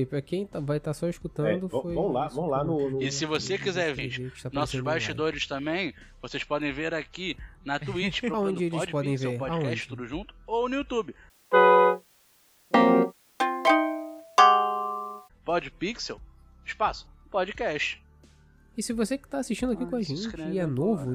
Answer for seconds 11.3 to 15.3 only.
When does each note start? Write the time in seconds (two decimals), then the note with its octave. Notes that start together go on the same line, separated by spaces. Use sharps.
11.53 F#3 G#4 B4
12.74 F3 F#3 A#3 C4 G4
13.40 C4 F4
13.65 D#4 E5 G5 C6 C#7
14.38 G#3 G4 F#5 C6 D6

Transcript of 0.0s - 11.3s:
Pra quem tá- vai estar só escutando, É, foi. vão lá- vão lá no- no- E se você quiser ver tá nossos bastidores também, vocês podem ver aqui na Twitch, Aonde eles podem ver? Podcast, Aonde? tudo junto, ou no YouTube,